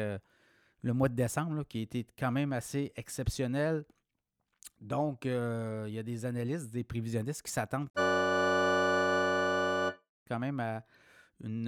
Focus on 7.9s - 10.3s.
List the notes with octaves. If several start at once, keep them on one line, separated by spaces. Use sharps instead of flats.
F#2 D5 F#6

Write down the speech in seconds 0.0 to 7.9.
euh, le mois de décembre, qui était quand même assez exceptionnel. Donc, euh, il y a des analystes, des prévisionnistes qui s'attendent